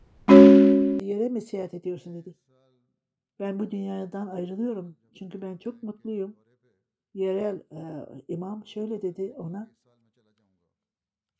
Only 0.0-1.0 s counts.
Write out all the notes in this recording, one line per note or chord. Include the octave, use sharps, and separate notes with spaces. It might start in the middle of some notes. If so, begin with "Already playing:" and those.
G#3 C#4 F#4 C#5